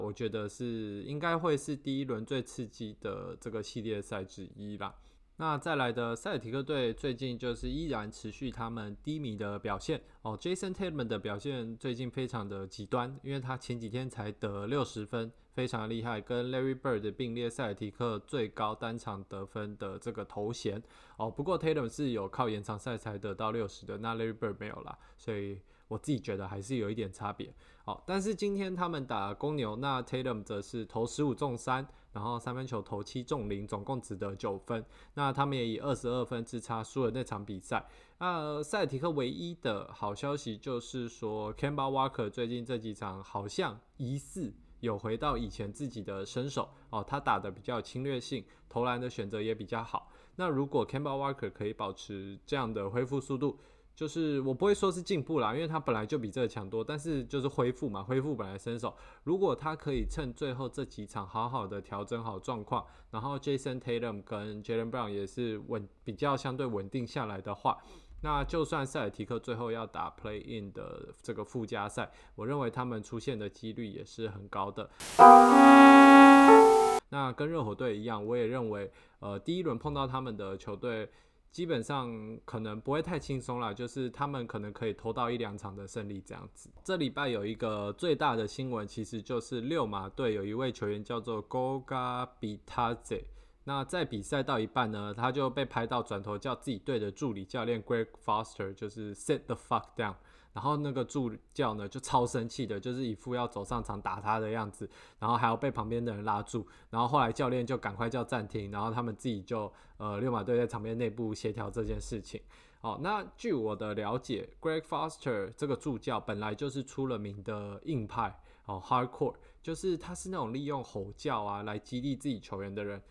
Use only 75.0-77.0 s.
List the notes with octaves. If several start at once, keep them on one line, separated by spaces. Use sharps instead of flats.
A#3 B3 G4
C#4
A4